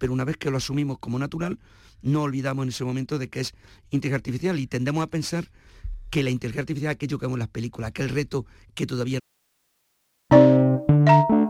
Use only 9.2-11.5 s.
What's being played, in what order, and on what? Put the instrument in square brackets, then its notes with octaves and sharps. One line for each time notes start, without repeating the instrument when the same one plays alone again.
[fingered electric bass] C3 C4 [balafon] D#4 D5
[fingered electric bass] D3
[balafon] E5 A#5
[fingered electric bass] A3 D4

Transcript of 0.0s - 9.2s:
Pero una vez que lo asumimos como natural, no olvidamos en ese momento de que es inteligencia artificial y tendemos a pensar que la inteligencia artificial es aquello que vemos en las películas, aquel reto que todavía